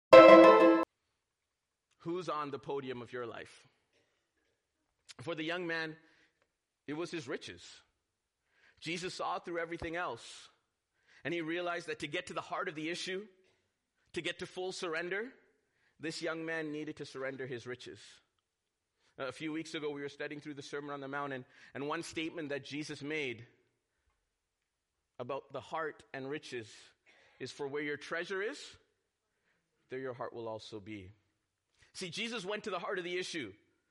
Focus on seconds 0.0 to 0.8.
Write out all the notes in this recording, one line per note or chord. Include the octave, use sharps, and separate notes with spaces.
E4 C5 E5
E4 C5 E5
A4 C5
E4 C5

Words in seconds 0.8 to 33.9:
Who's on the podium of your life? For the young man, it was his riches. Jesus saw through everything else. And he realized that to get to the heart of the issue, to get to full surrender, this young man needed to surrender his riches. A few weeks ago, we were studying through the Sermon on the Mount, and, and one statement that Jesus made about the heart and riches is for where your treasure is, there your heart will also be. See, Jesus went to the heart of the issue.